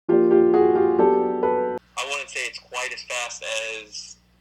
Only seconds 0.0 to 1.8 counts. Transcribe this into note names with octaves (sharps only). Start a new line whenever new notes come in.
F3 A#3 D4 F4 G4
F4 G4
F#4 G#4
F4 G4
F#3 B3 D4 G4 A4
A4 B4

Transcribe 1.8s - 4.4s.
I wouldn't say it's quite as fast as